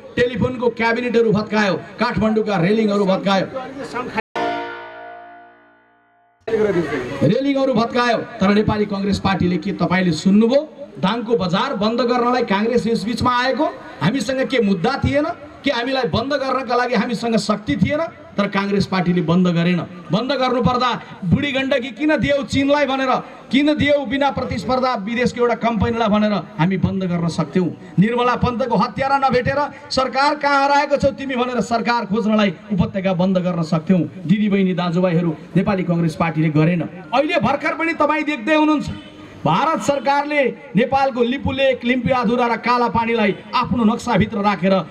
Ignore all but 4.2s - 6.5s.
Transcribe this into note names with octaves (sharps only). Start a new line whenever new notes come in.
A#1 D4 F4 A#4